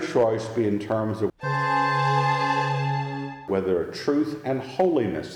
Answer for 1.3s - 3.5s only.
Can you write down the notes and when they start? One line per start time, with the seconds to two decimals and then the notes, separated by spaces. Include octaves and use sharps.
1.43 C#3 G#4 B4 C5 A5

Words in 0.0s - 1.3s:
choice be in terms of